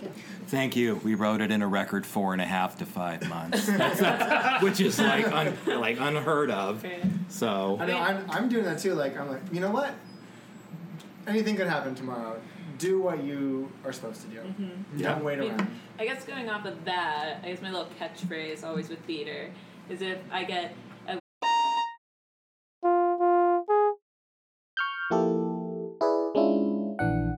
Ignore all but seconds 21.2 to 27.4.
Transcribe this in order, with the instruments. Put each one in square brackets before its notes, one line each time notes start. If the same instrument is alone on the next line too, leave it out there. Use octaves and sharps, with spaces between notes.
[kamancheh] A#5
[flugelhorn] F4
F4
G#4
[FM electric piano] C#6 F6 G6
F3 A#3 E4 G4 A4
E4 G#4 B4 D5
G#3 C#4 D4 E4 F4
A#1 E3 D4 F#5